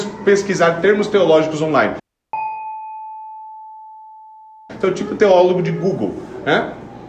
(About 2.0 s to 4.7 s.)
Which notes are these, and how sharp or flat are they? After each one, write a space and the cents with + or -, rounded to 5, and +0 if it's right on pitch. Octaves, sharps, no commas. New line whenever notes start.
A5 -15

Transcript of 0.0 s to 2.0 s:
pesquisar termos teológicos online.